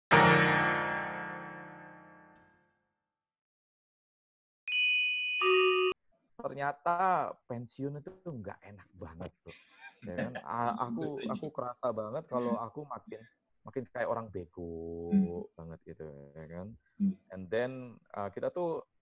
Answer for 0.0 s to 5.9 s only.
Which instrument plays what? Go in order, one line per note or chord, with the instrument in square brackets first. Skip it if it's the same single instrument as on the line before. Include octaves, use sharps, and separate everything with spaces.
[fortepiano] F2 G#2 D3 A#4
[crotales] D#7 F#7
[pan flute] F#4 [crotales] D6 D#6